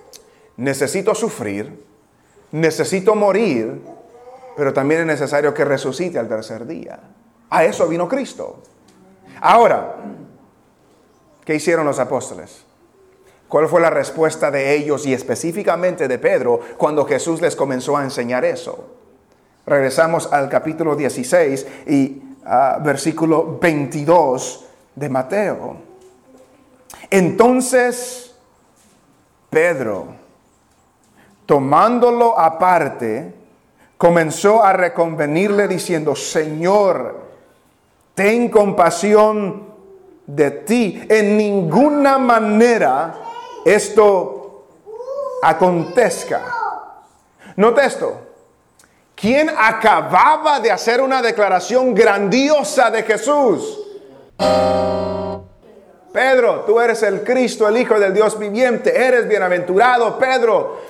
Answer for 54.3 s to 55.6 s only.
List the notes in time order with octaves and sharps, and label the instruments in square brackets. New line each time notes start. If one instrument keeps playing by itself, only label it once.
[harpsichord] F#2 G3 C4 D#4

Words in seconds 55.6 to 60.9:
Pedro, tú eres el Cristo, el Hijo del Dios viviente, eres bienaventurado, Pedro.